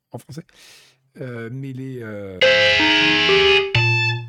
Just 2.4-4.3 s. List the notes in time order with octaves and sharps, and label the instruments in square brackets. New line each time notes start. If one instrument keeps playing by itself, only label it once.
[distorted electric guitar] G#4 E5 [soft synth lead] C5
[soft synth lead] D#4
G4
[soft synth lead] A#2 [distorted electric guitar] A5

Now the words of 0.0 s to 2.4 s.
en, français. mais les,